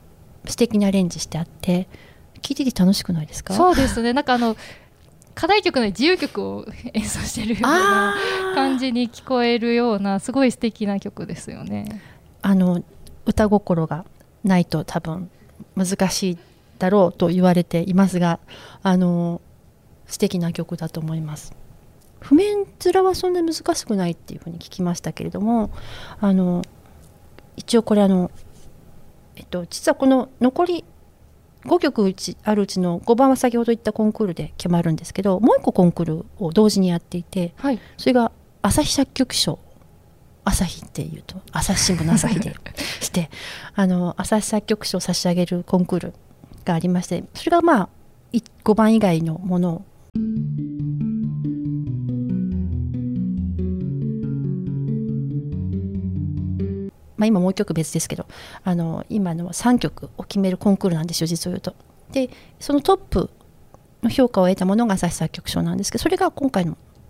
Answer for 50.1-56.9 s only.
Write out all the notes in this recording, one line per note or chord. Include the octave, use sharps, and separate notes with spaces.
A3
D3
D4
D3
A3
D3
D4
D3
B2
B3
F#3
E2
B2
B3
F#3
E2
F#3
C#3
A3
C#3
F#3
C#3
A3
C#3
D3
F#2
G3
F#2
D3
F#2
G3